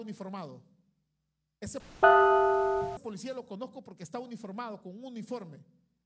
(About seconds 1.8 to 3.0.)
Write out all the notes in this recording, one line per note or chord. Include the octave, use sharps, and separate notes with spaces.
G4 E5 F5 A5 D#6 F#6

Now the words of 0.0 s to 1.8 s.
uniformado. Ese